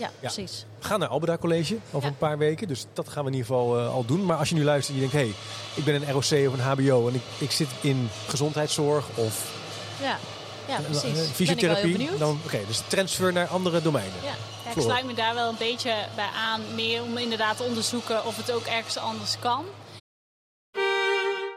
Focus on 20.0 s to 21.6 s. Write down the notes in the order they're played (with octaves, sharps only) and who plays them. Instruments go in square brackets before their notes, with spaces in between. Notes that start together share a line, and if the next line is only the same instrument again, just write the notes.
[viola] G4 A#4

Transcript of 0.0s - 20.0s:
Ja, precies. We gaan naar Albeda College over Ja. een paar weken. Dus dat gaan we in ieder geval eh, al doen. Maar als je nu luistert en je denkt... hé, hey, ik ben een ROC of een HBO en ik, ik zit in gezondheidszorg of Ja, ja eh, precies. eh, Ben ik wel heel fysiotherapie. benieuwd. Dan, Oké, dus transfer naar andere domeinen. Ja. Ja, ik sluit me daar wel een beetje bij aan. Meer om inderdaad te onderzoeken of het ook ergens anders kan.